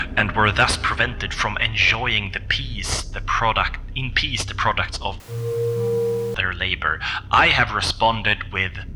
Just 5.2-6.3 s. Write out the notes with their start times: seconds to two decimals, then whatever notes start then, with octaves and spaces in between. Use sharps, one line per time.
5.27 A#2
5.51 A#2
5.75 G3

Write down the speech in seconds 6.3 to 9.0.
their labor, I have responded with